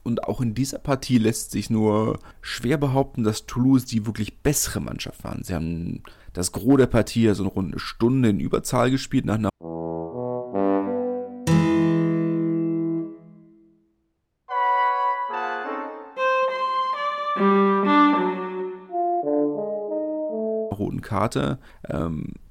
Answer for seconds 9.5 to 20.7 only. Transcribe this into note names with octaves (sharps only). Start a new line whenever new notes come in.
E2
B2
G2
B3
E3 G#3
B4 C#5 F#5 B5
A#3 F4 G#4 C5 F#5 A5
C4 C#4 D#4 A4
C5
C6
D5
G3
D4
F#3
F4
D3
G#3
D#4
A3